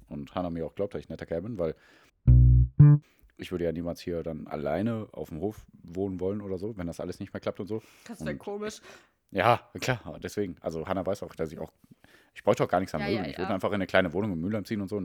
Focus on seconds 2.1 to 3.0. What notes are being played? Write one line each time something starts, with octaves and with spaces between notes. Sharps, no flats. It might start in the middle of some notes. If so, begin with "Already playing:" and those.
B1
D3